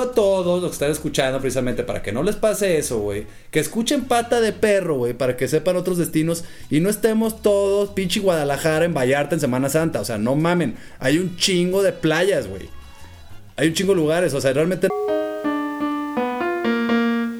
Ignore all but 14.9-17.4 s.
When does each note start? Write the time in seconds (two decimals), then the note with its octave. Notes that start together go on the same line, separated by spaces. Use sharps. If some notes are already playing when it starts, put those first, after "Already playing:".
Already playing: G#4 F#5
15.08 D#4
15.44 D4
15.80 D4
16.17 B3
16.40 F4
16.64 A#3
16.89 A#3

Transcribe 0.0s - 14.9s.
a todos los que están escuchando precisamente para que no les pase eso, güey. Que escuchen pata de perro, güey, para que sepan otros destinos y no estemos todos pinche Guadalajara en Vallarta en Semana Santa. O sea, no mamen. Hay un chingo de playas, güey. Hay un chingo de lugares. O sea, realmente